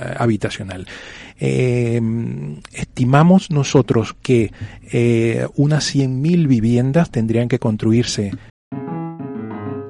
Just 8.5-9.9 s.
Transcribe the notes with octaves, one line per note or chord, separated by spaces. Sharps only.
C#3
E3
C#3
A2
G#2
C#3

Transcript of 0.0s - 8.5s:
habitacional. Eh, estimamos nosotros que eh, unas 100.000 viviendas tendrían que construirse